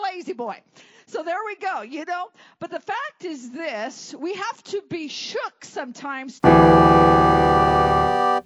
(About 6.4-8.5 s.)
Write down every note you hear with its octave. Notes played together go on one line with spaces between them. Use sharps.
D1 E3 B3 G4 D5